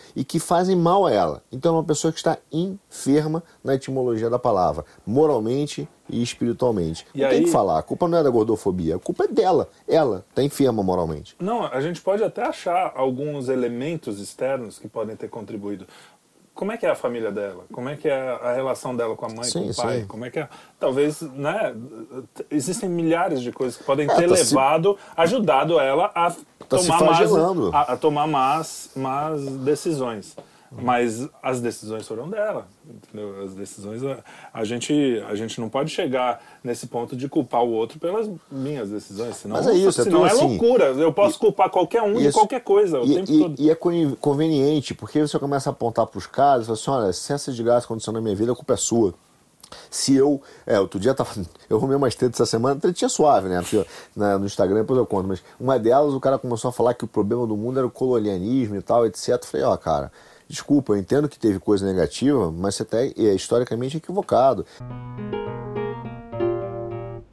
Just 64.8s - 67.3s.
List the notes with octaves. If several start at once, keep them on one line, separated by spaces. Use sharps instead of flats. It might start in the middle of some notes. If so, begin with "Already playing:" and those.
Already playing: B2
B3
G#3
G#4 A#4
B2
A#3 G#4 A#4
A#3
A#2
F4 G4
G3
A#2